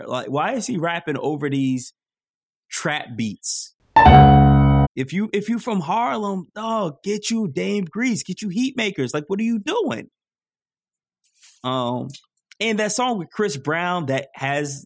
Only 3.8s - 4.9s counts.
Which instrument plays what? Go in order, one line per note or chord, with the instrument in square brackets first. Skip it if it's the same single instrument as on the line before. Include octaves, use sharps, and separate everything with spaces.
[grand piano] A5
C#2 F#5